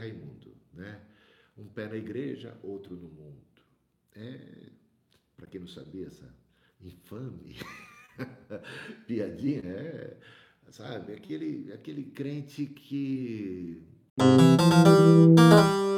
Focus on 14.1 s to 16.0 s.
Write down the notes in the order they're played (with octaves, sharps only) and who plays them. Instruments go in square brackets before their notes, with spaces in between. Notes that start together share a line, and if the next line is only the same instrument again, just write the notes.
[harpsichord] G#2 [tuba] C3
[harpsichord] E3
[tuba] E3 [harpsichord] F3
[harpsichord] F3
G3
[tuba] E3
[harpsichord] A#3
G#3
G3